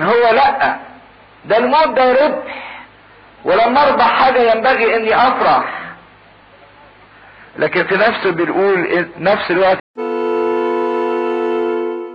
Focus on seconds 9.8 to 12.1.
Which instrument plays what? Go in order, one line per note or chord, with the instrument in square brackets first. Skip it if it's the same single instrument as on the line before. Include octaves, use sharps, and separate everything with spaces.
[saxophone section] B3 F4 A4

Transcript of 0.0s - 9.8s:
هو لأ. ده الموت ده ربح. ولما أربح حاجة ينبغي إني أفرح. لكن في نفسه بيقول نفس الوقت